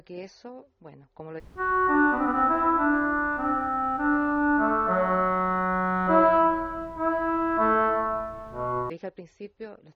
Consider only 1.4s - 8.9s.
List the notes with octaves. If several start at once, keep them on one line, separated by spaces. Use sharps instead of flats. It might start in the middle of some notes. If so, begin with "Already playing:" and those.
F#4
D4
B3
C4
B3
C4
E4
D4
C4
D4
A3
F#3
E4
E4
A3
B2